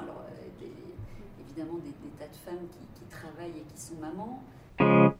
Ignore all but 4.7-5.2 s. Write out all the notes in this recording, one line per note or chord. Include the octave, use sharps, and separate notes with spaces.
C#3 F3 G#3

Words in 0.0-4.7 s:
Alors euh, des- évidemment des, des tas de femmes qui, qui travaillent et qui sont mamans,